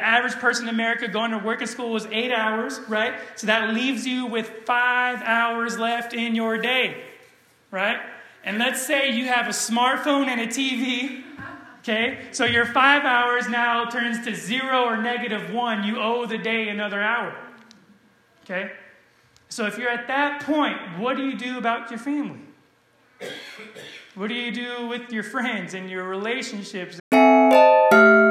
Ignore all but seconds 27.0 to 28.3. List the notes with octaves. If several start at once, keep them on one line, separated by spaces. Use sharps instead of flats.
C4 A4 E5 G#5 C#7
C5 D#5 A5
A3 G4 E5 F5 F6 C#7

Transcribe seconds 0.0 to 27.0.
average person in America going to work and school is eight hours, right? So that leaves you with five hours left in your day, right? And let's say you have a smartphone and a TV, okay? So your five hours now turns to zero or negative one. You owe the day another hour, okay? So if you're at that point, what do you do about your family? What do you do with your friends and your relationships